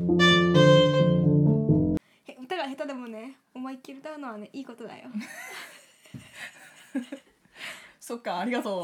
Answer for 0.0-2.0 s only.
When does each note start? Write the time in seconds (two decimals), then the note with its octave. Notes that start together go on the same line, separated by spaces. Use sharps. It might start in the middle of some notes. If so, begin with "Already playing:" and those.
Already playing: F2
0.09 F3
0.20 D5
0.31 F2
0.54 D3 C5
0.76 D3
0.99 F2
1.23 D3
1.46 A3
1.69 F1